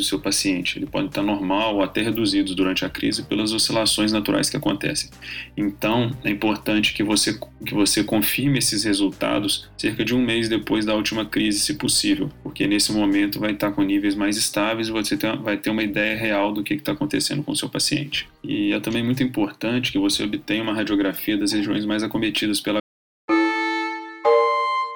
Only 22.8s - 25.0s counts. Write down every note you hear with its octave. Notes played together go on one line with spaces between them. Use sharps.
E4 A4
A#4 D5 G#5 C6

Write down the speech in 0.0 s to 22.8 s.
seu paciente. Ele pode estar normal ou até reduzidos durante a crise pelas oscilações naturais que acontecem. Então, é importante que você, que você confirme esses resultados cerca de um mês depois da última crise, se possível, porque nesse momento vai estar com níveis mais estáveis e você ter, vai ter uma ideia real do que está acontecendo com o seu paciente. E é também muito importante que você obtenha uma radiografia das regiões mais acometidas pela